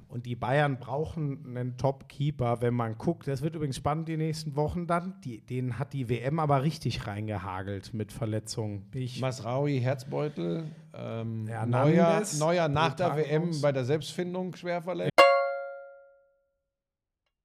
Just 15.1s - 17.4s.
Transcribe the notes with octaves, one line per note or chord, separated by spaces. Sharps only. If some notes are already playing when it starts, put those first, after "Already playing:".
C#5 F5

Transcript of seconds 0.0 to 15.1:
Und die Bayern brauchen einen Top-Keeper, wenn man guckt. Das wird übrigens spannend die nächsten Wochen dann. Die, den hat die WM aber richtig reingehagelt mit Verletzungen. Ich, Masraui, Herzbeutel, ähm, Hernandez, Neuer, Neuer nach der. WM bei der Selbstfindung schwer verletzt.